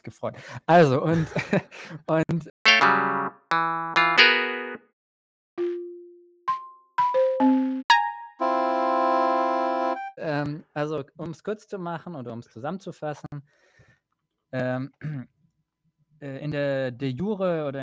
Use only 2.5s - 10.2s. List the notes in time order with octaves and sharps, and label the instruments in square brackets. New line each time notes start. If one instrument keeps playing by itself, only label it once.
[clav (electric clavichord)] A3 A4 C#5 F5 G5
C#3 F#3 G3
E3
E3 F4
B3 F#4 G#4 A#4 B4
[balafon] F4
C6
B5
C5
C4
[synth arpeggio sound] G#5 A#5
[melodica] C4 E4 F4
G5